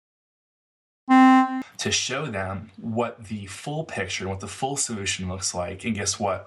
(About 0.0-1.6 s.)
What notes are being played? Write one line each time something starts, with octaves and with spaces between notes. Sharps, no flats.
C4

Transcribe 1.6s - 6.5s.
to show them what the full picture, and what the full solution looks like. And guess what?